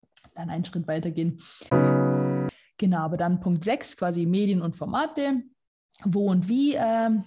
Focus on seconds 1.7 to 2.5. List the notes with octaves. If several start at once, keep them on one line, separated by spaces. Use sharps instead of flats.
C#3 F#3 B3 D#4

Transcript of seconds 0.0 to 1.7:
dann einen Schritt weitergehen.